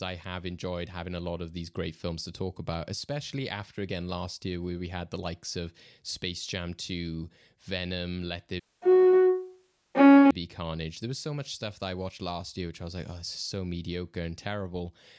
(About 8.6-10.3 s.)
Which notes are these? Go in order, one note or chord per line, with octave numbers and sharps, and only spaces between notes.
F#4
C#4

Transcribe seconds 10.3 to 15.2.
Be Carnage. There was so much stuff that I watched last year which I was like, oh, this is so mediocre and terrible.